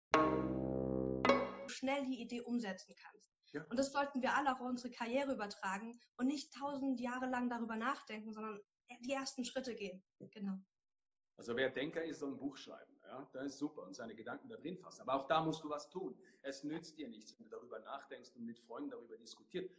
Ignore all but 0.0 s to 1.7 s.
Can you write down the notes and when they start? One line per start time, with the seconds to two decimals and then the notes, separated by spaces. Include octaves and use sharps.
0.14 C2 D#3
1.25 B3 C#5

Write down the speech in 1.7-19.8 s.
schnell die Idee umsetzen kannst. Ja. Und das sollten wir alle auch auf unsere Karriere übertragen und nicht tausend Jahre lang darüber nachdenken, sondern die ersten Schritte gehen. Genau. Also wer Denker ist, soll ein Buch schreiben. Ja, das ist super und seine Gedanken da drin fassen. Aber auch da musst du was tun. Es nützt dir nichts, wenn du darüber nachdenkst und mit Freunden darüber diskutierst.